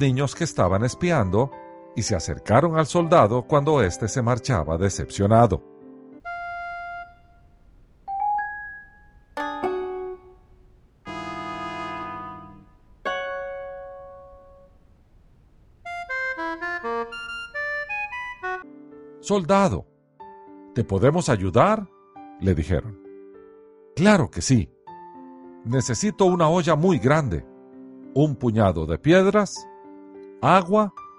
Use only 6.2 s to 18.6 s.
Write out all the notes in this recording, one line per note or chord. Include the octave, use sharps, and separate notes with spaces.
F5
G5
G#5
G#6
D4 G#4
F#4
G2 D#3 B3 E4 F4 G#4
C#5 F#5
F5
C5
E4
F4
A#3
F6
F6
D5
G#5
B5
F#4